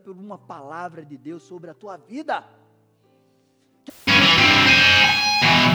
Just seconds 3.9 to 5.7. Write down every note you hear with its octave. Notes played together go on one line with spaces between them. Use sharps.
G2 C#4
E3
G2 C4
C5 G#5
G#5
B2 E3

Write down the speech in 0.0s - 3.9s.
por uma palavra de Deus sobre a tua vida. Que